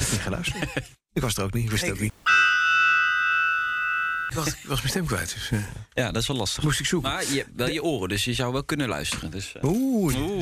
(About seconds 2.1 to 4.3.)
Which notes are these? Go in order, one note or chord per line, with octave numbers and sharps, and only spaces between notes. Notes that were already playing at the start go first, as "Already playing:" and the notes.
D#6 E6 F#6 G6 B6 E7